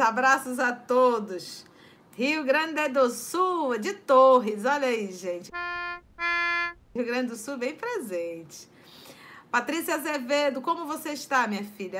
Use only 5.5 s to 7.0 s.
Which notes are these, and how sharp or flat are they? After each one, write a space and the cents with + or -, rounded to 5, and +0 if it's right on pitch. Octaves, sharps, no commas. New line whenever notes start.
F4 +5
F4 -25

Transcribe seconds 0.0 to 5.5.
Abraços a todos. Rio Grande do Sul, de Torres, olha aí, gente.